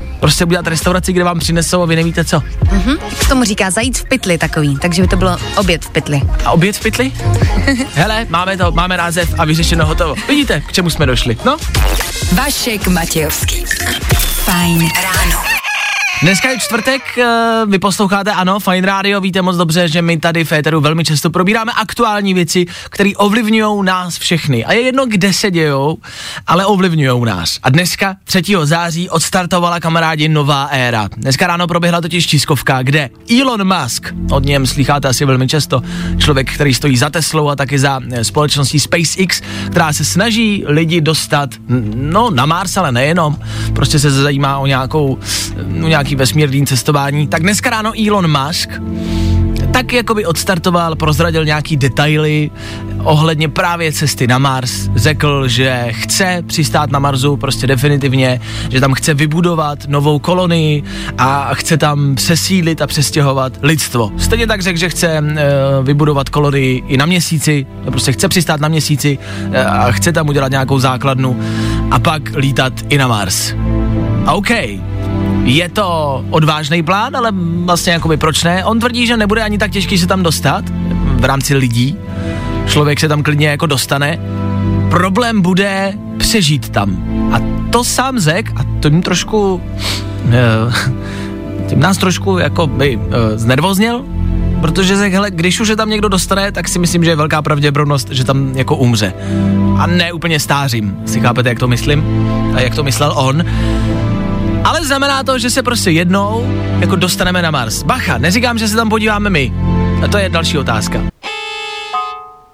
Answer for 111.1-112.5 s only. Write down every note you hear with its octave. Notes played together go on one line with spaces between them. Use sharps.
G#4 A4
F#5 C6 D#6